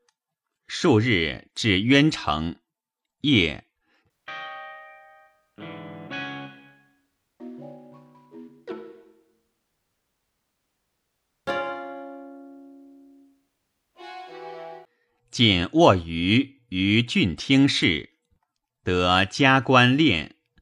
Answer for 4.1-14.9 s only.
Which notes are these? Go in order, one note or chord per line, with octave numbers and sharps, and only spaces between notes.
C#5 D#5 G5
G#2 D3 E3
C#2 C#4 C#5 F#5 G#5
B3 D#4 E4 F#4 D#5 F5
D3 D#4 C#5 D5 G5 G#5
D3 B5 C#6
B5
B3 E4 G#4
A3 E4 F#4 A#4
C#4 F4 D5
F4 F#4 G#5
E3 F#4 G4